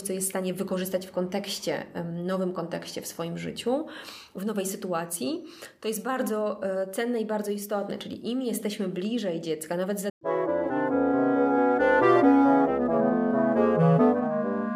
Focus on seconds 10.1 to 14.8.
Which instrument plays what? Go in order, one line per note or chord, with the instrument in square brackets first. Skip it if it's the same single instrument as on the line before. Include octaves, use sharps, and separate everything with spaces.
[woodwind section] C#3 E3 E4 F#4
F2 D4 E4
C#4
C3 D#3 C4 D4
F2 B3 C#4
C3 D#3
C#2
B2
C#2 C4 D4
B2 F4 G4
D4
C#2 B3 C#4
C#3 E3
C#2 C4
B3
C#3 E3 A#3
A3 B3
F2
C#3 E3
F2 G#3 A#3
C#3 E3
G2 A3 B3
A3 B3
D#3
G#3 A#3
G2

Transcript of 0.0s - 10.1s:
co jest w stanie wykorzystać w kontekście, nowym kontekście w swoim życiu, w nowej sytuacji. To jest bardzo e, cenne i bardzo istotne, czyli im jesteśmy bliżej dziecka, nawet za